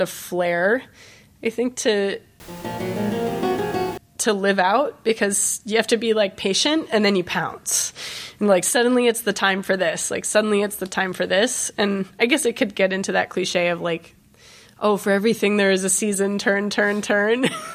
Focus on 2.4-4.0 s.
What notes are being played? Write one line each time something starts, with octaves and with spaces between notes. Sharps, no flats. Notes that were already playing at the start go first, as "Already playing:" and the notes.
F3
A#2 F3
A#2 F#3
F3 G#3
F3 A#3
C3 C4
C3 F#4
F3 G#4
F3 F#4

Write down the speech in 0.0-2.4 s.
of flair i think to